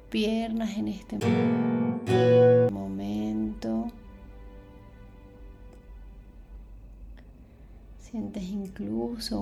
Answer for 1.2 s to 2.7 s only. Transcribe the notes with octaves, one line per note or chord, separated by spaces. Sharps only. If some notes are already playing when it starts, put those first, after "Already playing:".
G#2 B2 E3 F#3 A3 A#3
A#2 E3 F#4 B4 C#5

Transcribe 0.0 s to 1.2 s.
piernas en este